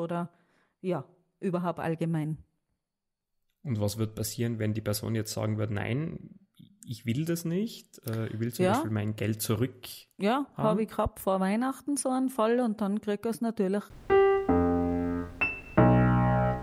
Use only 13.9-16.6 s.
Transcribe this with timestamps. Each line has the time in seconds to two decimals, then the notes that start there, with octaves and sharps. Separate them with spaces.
14.10 G4
14.49 F2
15.41 E7
15.77 B1